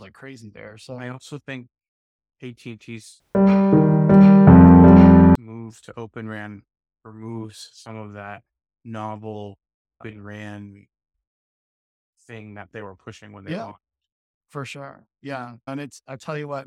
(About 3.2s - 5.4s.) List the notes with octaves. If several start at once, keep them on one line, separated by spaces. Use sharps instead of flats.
G3
D#3
G3
F2
G3